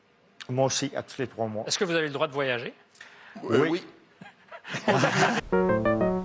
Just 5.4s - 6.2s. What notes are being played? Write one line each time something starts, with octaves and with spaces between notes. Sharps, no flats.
F#3 A#4
A2 C5
A2 D5
F#3 D#5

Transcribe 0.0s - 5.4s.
Moi aussi, à tous les trois mois. Est-ce que vous avez le droit de voyager? Euh, oui.